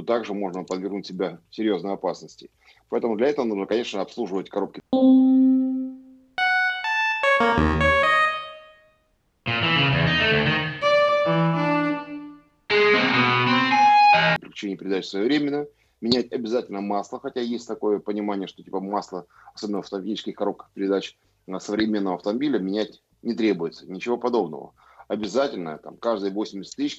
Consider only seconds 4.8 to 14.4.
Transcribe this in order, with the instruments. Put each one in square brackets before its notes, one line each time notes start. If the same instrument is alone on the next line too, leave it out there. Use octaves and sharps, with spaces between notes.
[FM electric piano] C4
[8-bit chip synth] F#5
A5
C#5
A#3
D#2
C#5
D#5
[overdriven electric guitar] A#2
E3
C#3
E2
D#4
A3
D2
D#3
[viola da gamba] D5
E3
D4
[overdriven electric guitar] G#3
A#3 C4
B2
C4
G#5
G4 D#5